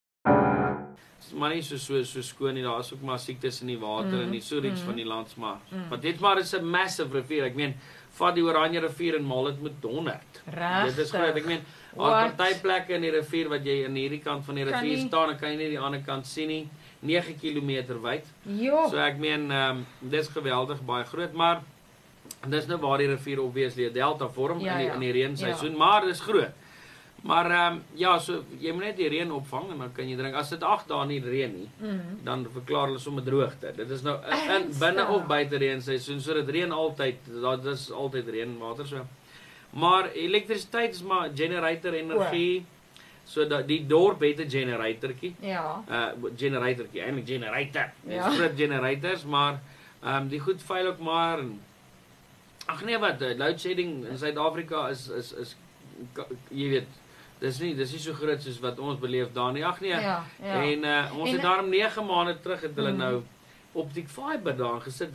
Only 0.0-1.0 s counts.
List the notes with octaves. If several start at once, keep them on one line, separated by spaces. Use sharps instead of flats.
E1 D2 C#3 G3 D4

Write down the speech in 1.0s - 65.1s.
maar nie so so so skoon nie. Daar is ook maar siektes in die water Mm. en die sewage Mm. van die land maar. Mm. Want dit maar is 'n massive rivier. Ek meen, vat die Oranje rivier en maal dit met 100. Regtig? Dit is groot. Ek meen, What? daar party plekke in die rivier wat jy aan hierdie kant van die Kan rivier nie. staan, dan kan jy nie die ander kant sien nie. 9 km wyd. Jo. So ek meen ehm um, dis geweldig baie groot, maar dis nou waar die rivier obviously 'n delta vorm Ja, in die ja. in die reenseisoen, maar dis groot. Maar ehm um, ja, so jy moet net die reën opvang en dan kan jy drink. As dit 8 dae nie reën nie, Mm. dan verklaar hulle sommer droogte. Dit is nou in, in binne of buite reenseisoen, so dit reën altyd. Daar dis altyd reënwater so. Maar elektrisiteit is maar generator energie. So dat die dorp het 'n generatortjie Ja. uh generatortjie, eintlik generator. Dis Ja. groot generators, maar ehm um, die goed veil ook maar en Ag nee wat, uh, load shedding in Suid-Afrika is is is jy weet, dis nie dis nie so groot soos wat ons beleef daar nie. Ag nee. Ja, ja. En uh, ons En- het daarom 9 maande terug het hulle Mm. nou optiek fiber daar gesit.